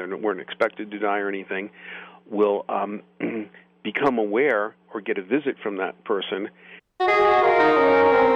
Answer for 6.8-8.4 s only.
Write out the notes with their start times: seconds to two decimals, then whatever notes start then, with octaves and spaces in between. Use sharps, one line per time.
7.00 F#4
7.07 G#4 D#5
7.25 F#4
7.42 F4 A#4
7.60 D#4
7.77 C#4
8.12 C4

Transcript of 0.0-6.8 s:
weren't expected to die or anything, will um, become aware or get a visit from that person